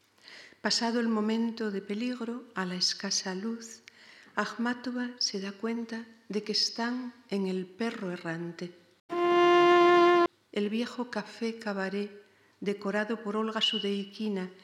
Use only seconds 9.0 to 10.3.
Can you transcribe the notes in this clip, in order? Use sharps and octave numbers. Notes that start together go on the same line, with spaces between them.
F4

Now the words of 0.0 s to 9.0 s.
Pasado el momento de peligro, a la escasa luz, Akhmatova se da cuenta de que están en El perro errante,